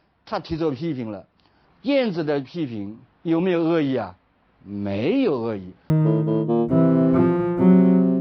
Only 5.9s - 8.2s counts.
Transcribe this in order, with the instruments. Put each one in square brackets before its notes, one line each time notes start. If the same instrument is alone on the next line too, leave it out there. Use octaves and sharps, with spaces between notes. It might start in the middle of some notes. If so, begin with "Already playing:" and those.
Already playing: [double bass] D#3
[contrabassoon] A2
A2
A#2
[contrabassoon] C3 [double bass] E3
[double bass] F3
[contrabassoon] C3 [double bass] F#3